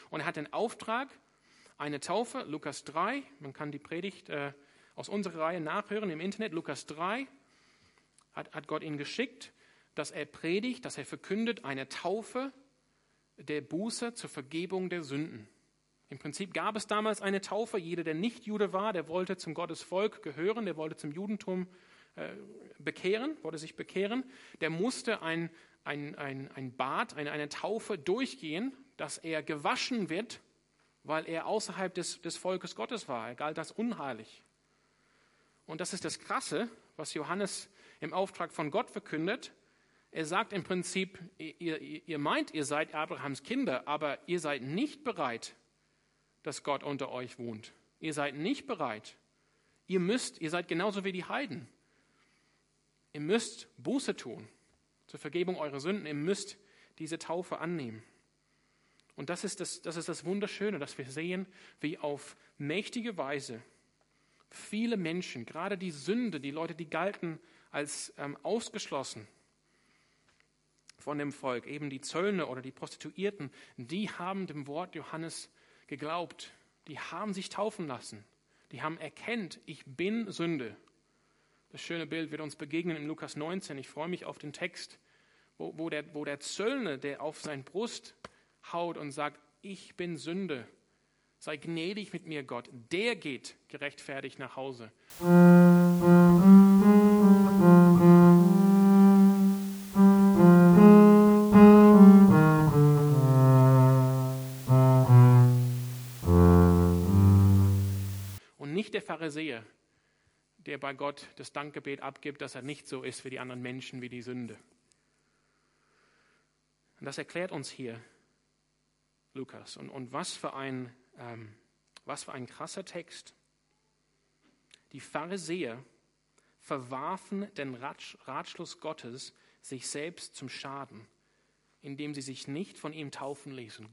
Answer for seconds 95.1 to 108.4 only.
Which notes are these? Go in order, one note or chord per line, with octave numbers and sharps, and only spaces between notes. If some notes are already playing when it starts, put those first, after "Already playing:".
F3
F3
G3
G#3
G3
F3
F3
G3
G3
F3
G#3
G#3
G3
D#3
D3
C3
C3
B2
F2
G2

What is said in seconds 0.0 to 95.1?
Und er hat den Auftrag, eine Taufe, Lukas 3, man kann die Predigt äh, aus unserer Reihe nachhören im Internet, Lukas 3, hat, hat Gott ihn geschickt, dass er predigt, dass er verkündet eine Taufe der Buße zur Vergebung der Sünden. Im Prinzip gab es damals eine Taufe. Jeder, der nicht Jude war, der wollte zum Gottesvolk gehören, der wollte zum Judentum äh, bekehren, wollte sich bekehren, der musste ein, ein, ein, ein Bad, eine, eine Taufe durchgehen, dass er gewaschen wird, weil er außerhalb des, des Volkes Gottes war. Er galt als unheilig. Und das ist das Krasse, was Johannes im Auftrag von Gott verkündet. Er sagt im Prinzip, ihr, ihr meint, ihr seid Abrahams Kinder, aber ihr seid nicht bereit, dass Gott unter euch wohnt. Ihr seid nicht bereit. Ihr müsst, ihr seid genauso wie die Heiden. Ihr müsst Buße tun zur Vergebung eurer Sünden. Ihr müsst diese Taufe annehmen. Und das ist das, das ist das Wunderschöne, dass wir sehen, wie auf mächtige Weise viele Menschen, gerade die Sünde, die Leute, die galten als ähm, ausgeschlossen von dem Volk, eben die Zöllner oder die Prostituierten, die haben dem Wort Johannes geglaubt. Die haben sich taufen lassen. Die haben erkennt, ich bin Sünde. Das schöne Bild wird uns begegnen in Lukas 19. Ich freue mich auf den Text, wo, wo, der, wo der Zöllner, der auf sein Brust haut und sagt, ich bin Sünde, sei gnädig mit mir, Gott, der geht gerechtfertigt nach Hause